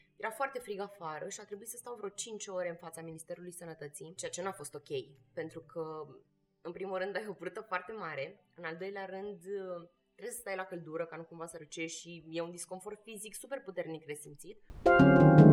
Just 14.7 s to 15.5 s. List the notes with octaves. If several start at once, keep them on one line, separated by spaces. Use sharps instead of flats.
F4 G4 C5 F5
D3 F#3 C4 C#4
D#3 F4
D3 D#3 F#3 G#3 A3 D4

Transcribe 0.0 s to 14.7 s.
Era foarte frig afară și a trebuit să stau vreo 5 ore în fața Ministerului Sănătății, ceea ce n-a fost ok, pentru că în primul rând ai o burtă foarte mare, în al doilea rând trebuie să stai la căldură ca nu cumva să răcești și e un disconfort fizic super puternic resimțit.